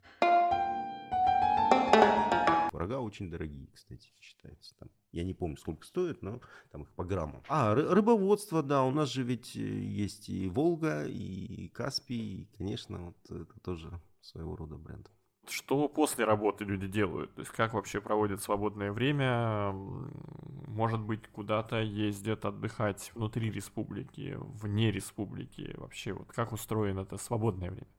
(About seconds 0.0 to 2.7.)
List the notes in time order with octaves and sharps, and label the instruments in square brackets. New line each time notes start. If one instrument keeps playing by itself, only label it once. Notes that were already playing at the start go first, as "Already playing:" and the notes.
[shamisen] F4
[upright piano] G5
F#5
G5
G#5
A5
[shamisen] C4
[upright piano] G#5
[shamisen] A3
[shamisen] G#3 [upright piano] A#5
[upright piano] A#5
[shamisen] F3 [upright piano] G#5
[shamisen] E3 [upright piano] G#5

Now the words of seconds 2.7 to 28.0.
Рога очень дорогие, кстати, считаются там. Я не помню, сколько стоит, но там их по граммам. А, рыбоводство, да, у нас же ведь э, есть и Волга, и Каспий, и, конечно, вот это тоже своего рода бренд. Что после работы люди делают? То есть как вообще проводят свободное время? Может быть, куда-то ездят отдыхать внутри республики, вне республики? Вообще, вот как устроено это свободное время?